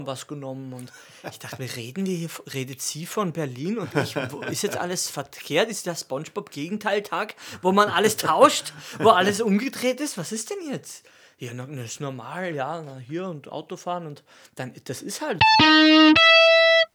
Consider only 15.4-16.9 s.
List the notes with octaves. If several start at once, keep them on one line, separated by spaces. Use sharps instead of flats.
A5
D#4
E5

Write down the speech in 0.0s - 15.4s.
was genommen. Und ich dachte mir, reden wir hier, redet sie von Berlin und ich, wo, ist jetzt alles verkehrt? Ist der Spongebob-Gegenteiltag, wo man alles tauscht, wo alles umgedreht ist? Was ist denn jetzt? Ja, na, das ist normal, ja, na, hier und Autofahren und dann, das ist halt